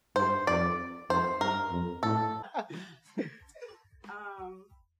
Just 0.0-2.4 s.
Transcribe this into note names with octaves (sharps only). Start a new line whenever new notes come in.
G2 C5
F2 D5
F2 C5
G2 A#4
F2
A2 A4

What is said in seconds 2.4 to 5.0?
Um,